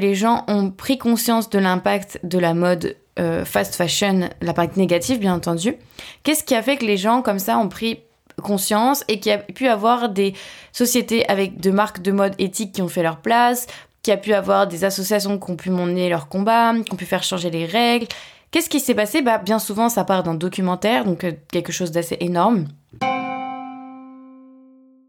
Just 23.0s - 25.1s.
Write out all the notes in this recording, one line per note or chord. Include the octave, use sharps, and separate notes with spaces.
C4 F#5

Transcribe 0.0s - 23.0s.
les gens ont pris conscience de l'impact de la mode euh, fast fashion, l'impact négatif bien entendu? Qu'est-ce qui a fait que les gens comme ça ont pris conscience et qu'il a pu avoir des sociétés avec de marques de mode éthique qui ont fait leur place, qui a pu avoir des associations qui ont pu mener leur combat, qui ont pu faire changer les règles? Qu'est-ce qui s'est passé? Bah bien souvent ça part d'un documentaire, donc euh, quelque chose d'assez énorme